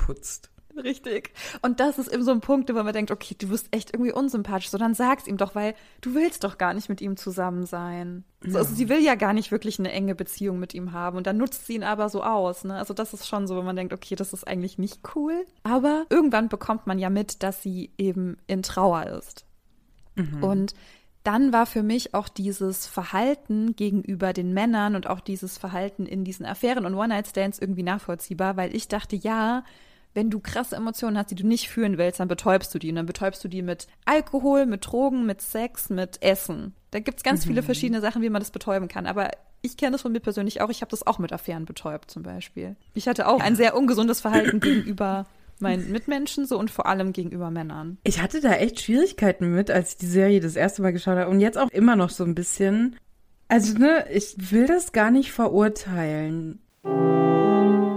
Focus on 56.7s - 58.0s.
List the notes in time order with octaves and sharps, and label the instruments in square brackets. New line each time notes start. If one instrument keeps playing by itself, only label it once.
[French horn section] C#3 E3 [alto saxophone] G4
[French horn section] G#3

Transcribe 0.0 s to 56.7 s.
putzt. Richtig. Und das ist eben so ein Punkt, wo man denkt, okay, du wirst echt irgendwie unsympathisch. So, dann sag's ihm doch, weil du willst doch gar nicht mit ihm zusammen sein. So, also sie will ja gar nicht wirklich eine enge Beziehung mit ihm haben und dann nutzt sie ihn aber so aus. Ne? Also das ist schon so, wenn man denkt, okay, das ist eigentlich nicht cool. Aber irgendwann bekommt man ja mit, dass sie eben in Trauer ist. Und dann war für mich auch dieses Verhalten gegenüber den Männern und auch dieses Verhalten in diesen Affären und One-Night-Stands irgendwie nachvollziehbar, weil ich dachte, ja, wenn du krasse Emotionen hast, die du nicht fühlen willst, dann betäubst du die. Und dann betäubst du die mit Alkohol, mit Drogen, mit Sex, mit Essen. Da gibt's ganz viele verschiedene Sachen, wie man das betäuben kann. Aber ich kenne das von mir persönlich auch. Ich habe das auch mit Affären betäubt zum Beispiel. Ich hatte auch ein sehr ungesundes Verhalten gegenüber meinen Mitmenschen so und vor allem gegenüber Männern. Ich hatte da echt Schwierigkeiten mit, als ich die Serie das erste Mal geschaut habe und jetzt auch immer noch so ein bisschen. Also, ne, ich will das gar nicht verurteilen,